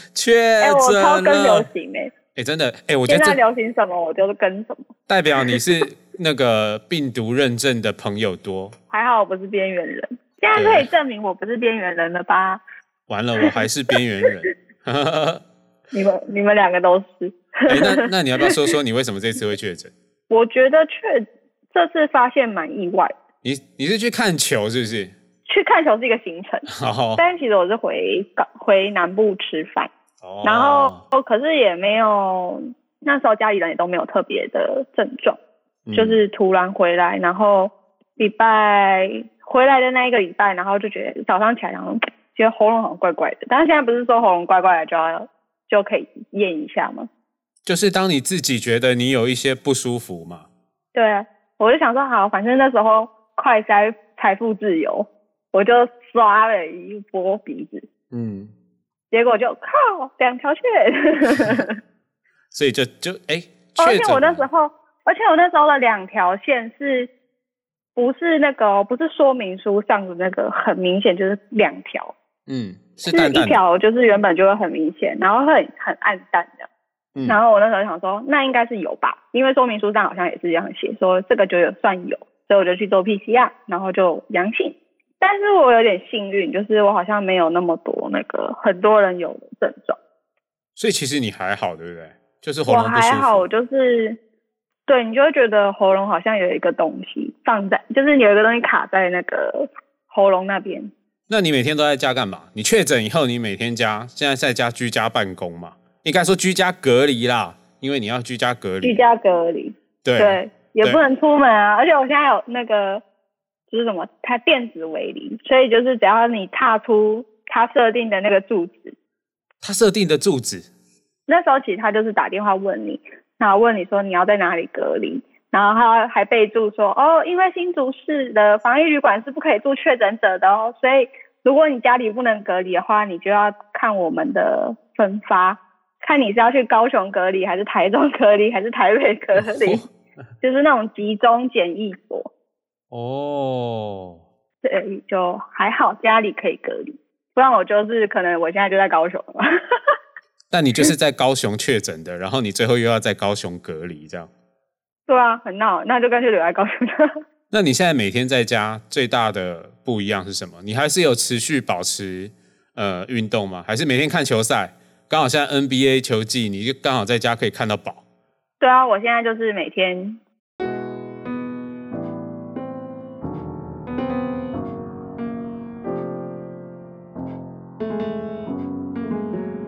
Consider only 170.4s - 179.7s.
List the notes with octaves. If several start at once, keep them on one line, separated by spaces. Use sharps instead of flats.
B2 G#3 B3 E4 F#4
B3
A2 E3 G3 B3 D4
C4
E1 D#2 D3 F#3
B3
C4
B3
G#1 F#2 C#3 F#3 A#3
A#3
C3 F3 A3 D4 G4
F1 F2 C3
A3
G#3
A3
F#1 F#2 C#3 F#3 B3
A#3
A3
G#3
F#3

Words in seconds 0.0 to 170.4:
确哎，我超跟流了。行哎、哎，真的，哎，我觉现在流行什么，我就跟什么。代表你是那个病毒认证的朋友多。还好我不是边缘人，现在可以证明我不是边缘人了吧？完了，我还是边缘人。你们你们两个都是。哎，那 那你要不要说说你为什么这次会确诊？我觉得确这次发现蛮意外的。你你是去看球是不是？去看球是一个行程，好，但其实我是回港回南部吃饭，哦然后可是也没有那时候家里人也都没有特别的症状。嗯就是突然回来，然后礼拜回来的那一个礼拜，然后就觉得早上起来，然后觉得喉咙好像怪怪的。但是现在不是说喉咙怪怪的就要就可以验一下吗？就是当你自己觉得你有一些不舒服嘛，对啊，我就想说好，反正那时候快筛财富自由，我就刷了一波鼻子，嗯，结果就靠两条线。所以就就哎，哦而且我那时候，而且我那时候的两条线是不是那个哦不是说明书上的那个很明显就是两条，嗯是是一淡淡的，条就是原本就会很明显，然后会很很暗淡的。嗯然后我那时候想说，那应该是有吧，因为说明书上好像也是这样写，说这个就有算有，所以我就去做 PCR，然后就阳性。但是我有点幸运，就是我好像没有那么多那个很多人有的症状。所以其实你还好，对不对？就是喉我还好。就是对你就会觉得喉咙好像有一个东西放在，就是有一个东西卡在那个喉咙那边。那你每天都在家干嘛？你确诊以后，你每天家现在在家居家办公嘛？应该说居家隔离啦，因为你要居家隔离。居家隔离，对对，也不能出门啊。而且我现在有那个就是什么，它电子围篱，所以就是只要你踏出它设定的那个住址，它设定的住址，那时候其实他就是打电话问你，然后问你说你要在哪里隔离，然后他还备注说哦，因为新竹市的防疫旅馆是不可以住确诊者的哦，所以如果你家里不能隔离的话，你就要看我们的分发，看你是要去高雄隔离，还是台中隔离，还是台北隔离，就是那种集中检疫所。哦，对，就还好家里可以隔离，不然我就是可能我现在就在高雄了。但你就是在高雄确诊的，然后你最后又要在高雄隔离，这样。对啊，很闹，那就干脆留在高雄了。那你现在每天在家最大的不一样是什么？你还是有持续保持呃运动吗？还是每天看球赛？刚好现在 NBA 球季，你就刚好在家可以看到宝。对啊，我现在就是每天